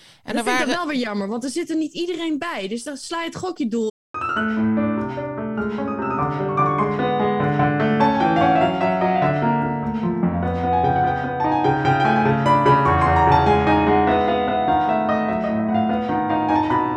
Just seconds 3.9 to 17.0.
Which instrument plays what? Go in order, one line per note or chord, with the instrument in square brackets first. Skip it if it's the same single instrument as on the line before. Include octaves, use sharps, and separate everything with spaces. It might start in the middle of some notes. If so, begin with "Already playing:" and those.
[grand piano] D#6
E6
F6
A3 F#6
A2
D4
C3
D4
A3
G#3 F6
C#4
D#6
C3 E6
D#6
D3 D6
G3
C#6
D3 D6
C#6
G#3 C6
B3
G#3
D3
D3
A3
C#4 A5
G#5
E3 G5
F5
C#4 F#5
E5
F#3 F5
F#3 E5
F#3 D#5
F5
D3 E5
A#3
A#3
A3
F3
F2
F5
B3 F#5
B3
G#5
C#3 G5
F#5
B3 G5
B3
D#4 A5
G#5
C#3 G5
C#3 G5
G5
A3 G#5
G#5
C#3 A5
D4 B5
C#3 B5
E2 C#6
E2 C6
A#5
C#3 A5
G#3 G#5
D#4 G#5
G#3 F#5
B3 E5
B3 F5
B3 E5
F#5
D#3 F5
A3 E5
A3 D#5
F#3 E5
D#5
A2
E5
A2 F#5
F5
B3 F5
D#3 F#5
D#4 F5
D#4 G#5
A5
A#5
B2 B5